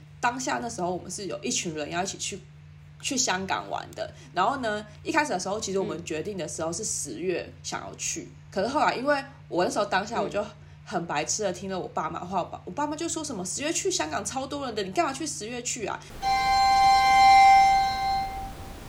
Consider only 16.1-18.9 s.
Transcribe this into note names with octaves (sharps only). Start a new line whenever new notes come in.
G5 C6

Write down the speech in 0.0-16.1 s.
当下那时候，我们是有一群人要一起去去香港玩的。然后呢，一开始的时候，其实我们决定的时候是十月想要去，嗯、可是后来因为我那时候当下我就。嗯很白痴的听了我爸妈话吧，我爸妈就说什么十月去香港超多人的，你干嘛去十月去啊？